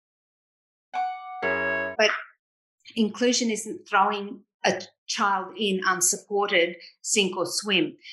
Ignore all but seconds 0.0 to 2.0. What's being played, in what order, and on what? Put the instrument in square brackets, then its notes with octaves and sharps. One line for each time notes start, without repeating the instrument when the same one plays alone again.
[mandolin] F#5 D6
[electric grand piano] F#2 G#4 A#4 [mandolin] E4 [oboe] C#5